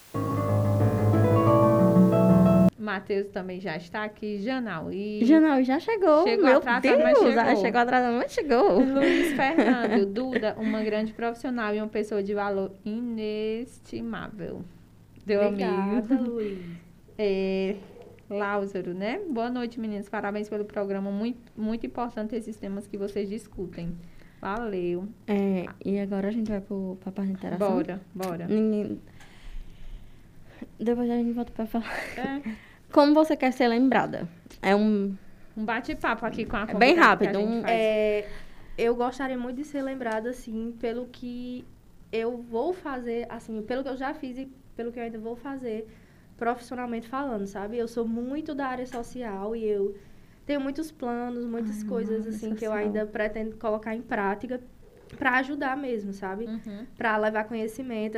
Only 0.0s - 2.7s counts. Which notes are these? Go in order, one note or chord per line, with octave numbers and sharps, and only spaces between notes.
G#1 C#4
C#4
G#1
D4
G#2
G#2
A1
G#2
A1 E4
B4
A1
C#5
B2 D5
A3
F#3
F#3
B2 E5
E2
F#3 E5